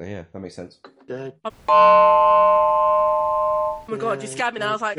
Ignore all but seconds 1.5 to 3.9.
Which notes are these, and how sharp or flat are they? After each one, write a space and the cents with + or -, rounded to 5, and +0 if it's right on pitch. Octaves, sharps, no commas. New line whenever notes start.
D#5 -20 A5 +0 C6 +0